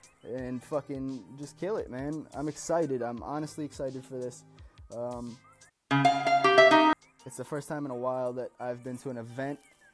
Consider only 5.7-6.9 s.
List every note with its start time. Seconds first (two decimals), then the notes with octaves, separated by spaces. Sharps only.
5.91 C#3
6.05 F5
6.27 F5
6.44 G4
6.58 E5
6.71 D#4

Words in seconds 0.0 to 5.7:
and fucking just kill it, man. I'm excited. I'm honestly excited for this. Um,